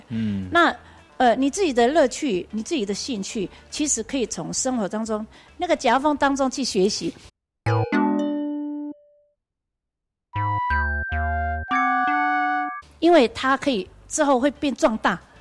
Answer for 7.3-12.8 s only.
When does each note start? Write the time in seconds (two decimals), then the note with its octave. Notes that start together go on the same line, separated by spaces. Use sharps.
7.66 A2 A#4 B4 G#5
7.92 G#3 B3 D4 F#4
8.19 D5
10.36 G#2 B5
10.70 D2 G6
11.12 D#2 F5
11.71 C4 F#5 D6 G#6 C#7
12.07 D4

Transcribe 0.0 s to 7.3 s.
嗯，那。呃，你自己的乐趣，你自己的兴趣，其实可以从生活当中那个夹缝当中去学习，